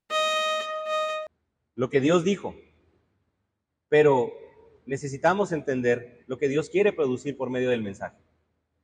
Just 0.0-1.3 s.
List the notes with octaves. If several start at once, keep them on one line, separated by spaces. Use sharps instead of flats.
D#5
D#5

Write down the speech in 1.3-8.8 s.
lo que Dios dijo, pero necesitamos entender lo que Dios quiere producir por medio del mensaje.